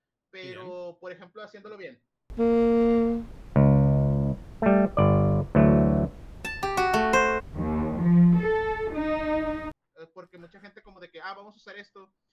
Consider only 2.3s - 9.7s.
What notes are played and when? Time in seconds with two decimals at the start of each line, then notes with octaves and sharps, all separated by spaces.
2.39 A#3
3.56 C#2
4.62 G3 A3
4.97 G1 D5
5.55 D2 E3 F#3 A3
6.45 A5
6.63 G4
6.77 F#4
6.94 A3
7.13 C5
7.55 D#2
8.01 F3
8.39 A4
8.94 D#4